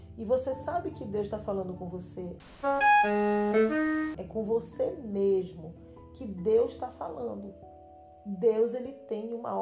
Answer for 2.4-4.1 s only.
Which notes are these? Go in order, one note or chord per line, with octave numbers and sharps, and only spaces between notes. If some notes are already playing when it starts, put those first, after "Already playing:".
C#4
G#5
G#3
A3
D#4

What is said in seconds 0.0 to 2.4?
e você sabe que Deus está falando com você.